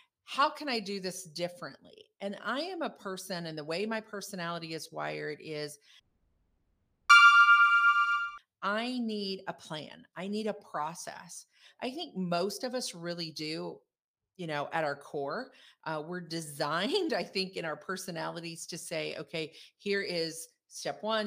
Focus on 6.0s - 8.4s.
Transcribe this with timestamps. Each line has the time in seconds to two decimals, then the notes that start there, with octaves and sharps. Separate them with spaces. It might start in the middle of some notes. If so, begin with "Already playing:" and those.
7.10 D6 F6